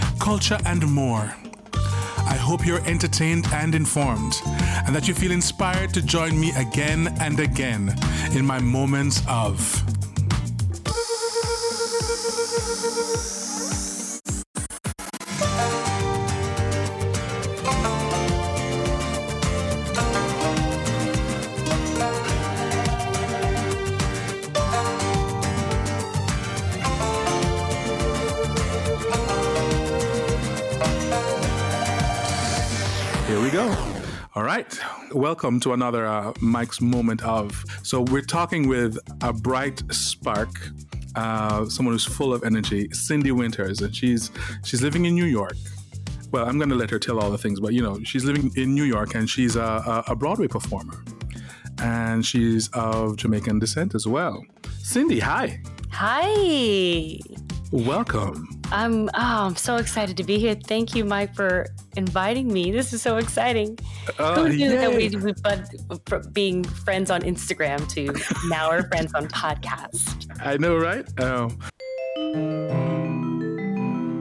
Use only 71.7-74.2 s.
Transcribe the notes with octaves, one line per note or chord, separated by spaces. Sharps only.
C5
E5
D#4
D#3 A4
C5
C3 E3 E5
D#4
B3
E4
A4
G3
C3 E3 B3
E4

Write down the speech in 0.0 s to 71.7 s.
culture, and more. I hope you're entertained and informed, and that you feel inspired to join me again and again in my moments of. Go. All right. Welcome to another uh, Mike's Moment of. So, we're talking with a bright spark, uh, someone who's full of energy, Cindy Winters, and she's she's living in New York. Well, I'm going to let her tell all the things, but you know, she's living in New York and she's a, a Broadway performer. And she's of Jamaican descent as well. Cindy, hi. Hi. Welcome. I'm oh, I'm so excited to be here. Thank you, Mike, for inviting me. This is so exciting. Uh, Who knew that we we but from being friends on Instagram to now we're friends on podcast. I know, right? Oh